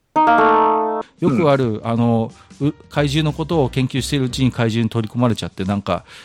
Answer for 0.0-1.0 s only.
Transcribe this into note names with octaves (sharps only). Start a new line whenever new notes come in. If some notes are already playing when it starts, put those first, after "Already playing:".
D#4
A#3
A3